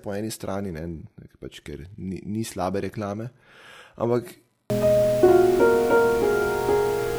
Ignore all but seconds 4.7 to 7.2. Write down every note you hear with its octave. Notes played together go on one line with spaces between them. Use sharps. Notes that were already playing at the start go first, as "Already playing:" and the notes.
Already playing: B2 G#3 D#5
D#5
F#4
F4
A#4
A#4
G#4
G#4